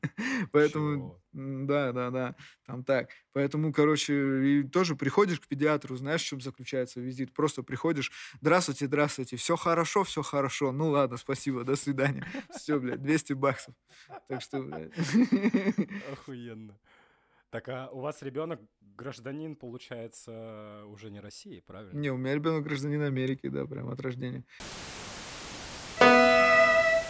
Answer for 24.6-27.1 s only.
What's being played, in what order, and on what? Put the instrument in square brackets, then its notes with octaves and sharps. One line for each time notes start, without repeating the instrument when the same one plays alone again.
[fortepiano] B3 [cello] E5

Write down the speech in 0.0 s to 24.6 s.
Поэтому, да, да, да, там так. Поэтому, короче, тоже приходишь к педиатру, знаешь, в чем заключается визит. Просто приходишь, здравствуйте, здравствуйте, все хорошо, все хорошо. Ну ладно, спасибо, до свидания. Все, блядь, 200 баксов. Так что, блядь. Охуенно. Так, а у вас ребенок гражданин, получается, уже не России, правильно? Не, у меня ребенок гражданин Америки, да, прям от рождения.